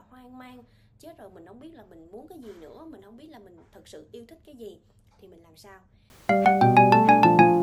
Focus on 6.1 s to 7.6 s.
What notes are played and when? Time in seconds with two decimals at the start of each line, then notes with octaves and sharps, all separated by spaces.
6.29 G3 F5
6.45 G3 F#5
6.61 B2 G5
6.77 G3 G#5
6.92 A3 A5
7.08 D4 G#5
7.23 F3 A5
7.39 F3 G#5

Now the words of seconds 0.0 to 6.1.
hoang mang, chết rồi mình không biết là mình muốn cái gì nữa, mình không biết là mình thật sự yêu thích cái gì, thì mình làm sao?